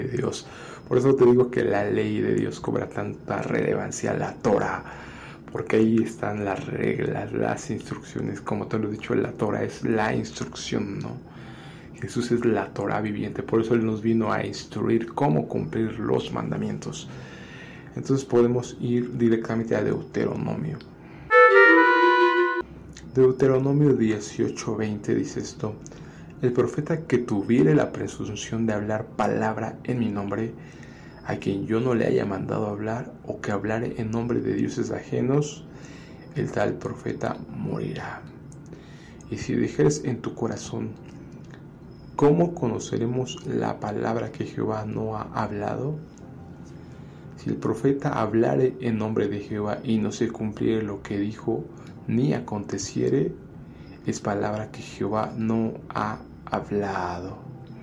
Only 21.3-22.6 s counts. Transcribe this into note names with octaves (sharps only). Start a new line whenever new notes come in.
A4 B4
G4
A#4
E4
B4
F4
F4
F4
F4